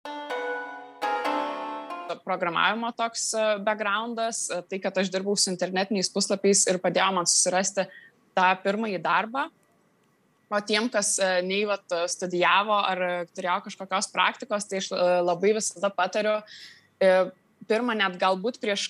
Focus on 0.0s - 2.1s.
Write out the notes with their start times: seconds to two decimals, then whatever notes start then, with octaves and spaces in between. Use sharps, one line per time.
0.05 D4
0.30 C#3 B4 F#5
1.02 B3 C4 G#4 A#4
1.25 F#3 A3 C4 D4
1.90 F4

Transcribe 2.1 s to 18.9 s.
programavimo toks backgroundas, tai kad aš dirbau su internetiniais puslapiais ir padėjo man susirasti tą pirmąjį darbą. O tiem, kas nei vat, studijavo ar turėjo kažkokios praktikos, tai aš labai visada patariu pirmą net galbūt prieš